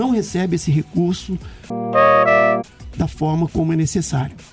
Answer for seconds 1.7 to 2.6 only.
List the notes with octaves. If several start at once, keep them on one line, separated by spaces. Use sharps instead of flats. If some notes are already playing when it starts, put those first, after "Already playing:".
Already playing: A#2 G3 A#3
C#5 D#5
D5 E5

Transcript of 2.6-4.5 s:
da forma como é necessário.